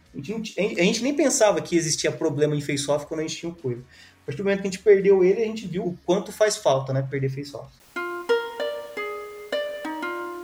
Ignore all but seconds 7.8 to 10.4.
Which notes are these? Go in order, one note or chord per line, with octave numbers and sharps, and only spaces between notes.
F4
A#4
D5
G#4
D5
D#4
F4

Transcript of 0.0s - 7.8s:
A gente, a gente nem pensava que existia problema em face-off quando a gente tinha o Coivo. A partir do momento que a gente perdeu ele, a gente viu o quanto faz falta, né, perder face-off.